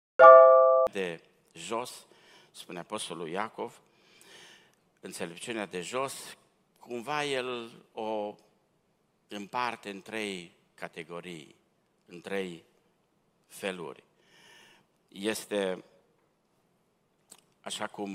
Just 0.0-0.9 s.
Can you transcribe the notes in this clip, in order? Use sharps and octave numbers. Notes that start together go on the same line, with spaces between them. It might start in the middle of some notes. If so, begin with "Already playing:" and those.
C5 E5 G#5 D6